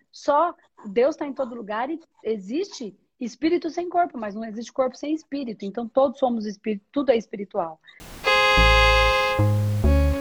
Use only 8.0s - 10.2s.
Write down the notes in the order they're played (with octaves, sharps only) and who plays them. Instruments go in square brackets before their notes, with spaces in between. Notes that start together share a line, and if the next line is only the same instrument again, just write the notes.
[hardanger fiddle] G#4 C5
[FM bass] A1
G#2
[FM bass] D2 [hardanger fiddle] C#4